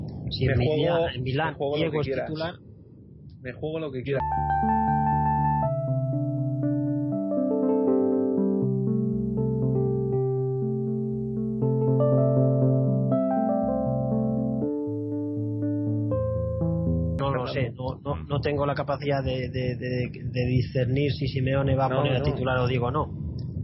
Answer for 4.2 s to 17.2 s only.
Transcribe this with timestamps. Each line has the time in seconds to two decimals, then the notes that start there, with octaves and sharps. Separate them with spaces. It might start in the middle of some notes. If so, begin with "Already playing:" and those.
Already playing: D2 A5
4.32 G5
4.38 D2
4.50 G5
4.63 A3
4.69 A5
4.88 D3 G5
5.06 A5
5.12 D2
5.26 A5
5.38 D3
5.44 A5
5.63 C3 E5
5.88 C3
6.13 D4
6.38 C3
6.63 D4
6.87 D4
7.12 G3 E5
7.31 D5
7.37 C4
7.51 A4
7.63 C4
7.69 A4
7.87 C4 G4
8.12 C4
8.38 G3
8.62 C3
8.87 A3
9.13 C2
9.37 C3 A4
9.62 C3
9.75 G4
9.87 C3
10.12 C3 G4
10.38 C3
10.62 A3
10.87 A3
11.12 C2
11.37 A3
11.62 C3 A4
11.81 A4
11.88 C3
12.00 D5
12.12 C3
12.18 E5
12.37 C3
12.62 C3
12.87 G3
13.11 C4 E5
13.31 G5
13.37 A3
13.49 D5
13.62 C2
13.68 C5
13.86 C3
14.12 A3
14.37 C4
14.62 D4 A4
14.87 A2
15.12 D4
15.37 A2
15.62 D4
15.87 A2
16.11 E2 C5
16.36 E2
16.61 E3
16.87 E2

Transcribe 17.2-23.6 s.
No lo sé, no, no, no, tengo la capacidad de, de, de, discernir si Simeone va a poner a titular o Diego no